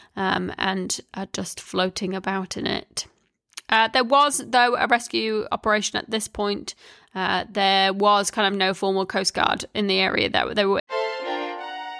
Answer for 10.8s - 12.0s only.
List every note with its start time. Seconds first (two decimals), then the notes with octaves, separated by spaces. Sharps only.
10.90 A4 C5 E5 A5 C6 F6
11.23 D4 F4 A#4 G5
11.57 F#5 A#5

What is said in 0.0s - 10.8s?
um, and are just floating about in it. Uh, there was, though, a rescue operation at this point. Uh, there was kind of no formal Coast Guard in the area that they were